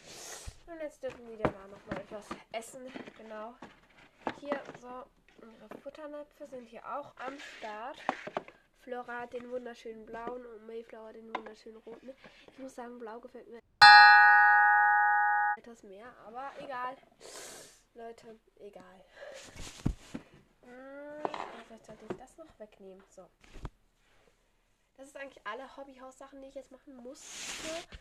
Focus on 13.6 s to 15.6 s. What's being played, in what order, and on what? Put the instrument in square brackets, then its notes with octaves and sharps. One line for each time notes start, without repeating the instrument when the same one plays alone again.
[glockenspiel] G#5 A#5 D#6 F#6 G#6 A#6